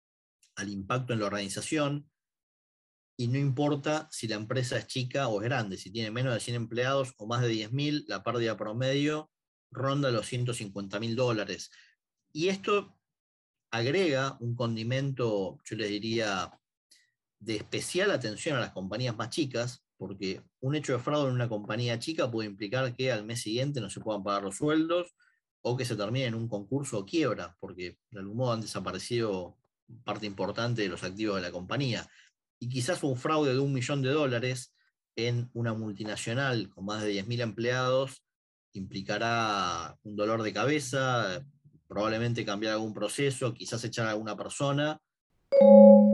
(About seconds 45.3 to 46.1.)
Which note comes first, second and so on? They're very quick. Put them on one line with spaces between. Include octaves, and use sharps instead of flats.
C#5 C5 G#3